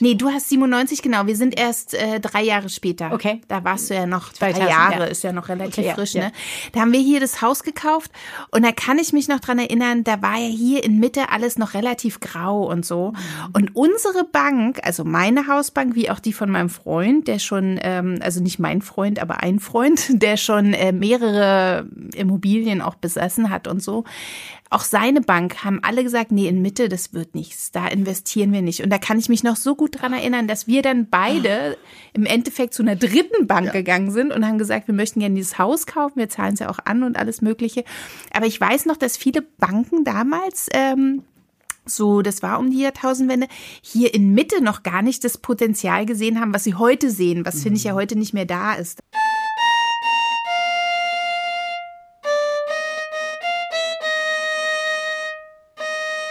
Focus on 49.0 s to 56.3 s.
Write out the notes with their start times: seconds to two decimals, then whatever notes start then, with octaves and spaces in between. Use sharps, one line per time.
49.15 A5
49.59 A#5
50.03 A#5
50.48 F5
52.25 D5
52.68 D#5
53.13 D#5
53.42 F5
53.72 E5
54.02 D#5
55.79 D#5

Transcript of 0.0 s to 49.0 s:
Du, nee, du hast 97, genau. Wir sind erst äh, drei Jahre später. Okay. Da warst du ja noch drei Jahre, ja. ist ja noch relativ okay, frisch, ja, ne? Da haben wir hier das Haus gekauft und da kann ich mich noch dran erinnern, da war ja hier in Mitte alles noch relativ grau und so. Mhm. Und unsere Bank, also also meine Hausbank wie auch die von meinem Freund, der schon, ähm, also nicht mein Freund, aber ein Freund, der schon äh, mehrere Immobilien auch besessen hat und so. Auch seine Bank haben alle gesagt, nee, in Mitte, das wird nichts, da investieren wir nicht. Und da kann ich mich noch so gut dran erinnern, dass wir dann beide im Endeffekt zu einer dritten Bank ja. gegangen sind und haben gesagt, wir möchten gerne dieses Haus kaufen, wir zahlen es ja auch an und alles Mögliche. Aber ich weiß noch, dass viele Banken damals ähm, so, das war um die Jahrtausendwende, hier in Mitte noch gar nicht das Potenzial gesehen haben, was sie heute sehen, was finde ich ja mhm. heute nicht mehr da ist.